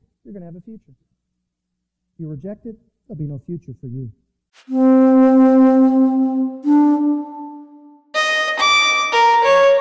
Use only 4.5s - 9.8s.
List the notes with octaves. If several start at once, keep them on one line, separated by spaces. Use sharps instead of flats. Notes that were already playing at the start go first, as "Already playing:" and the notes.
C4
D4
D#5
D6
A#4
C#5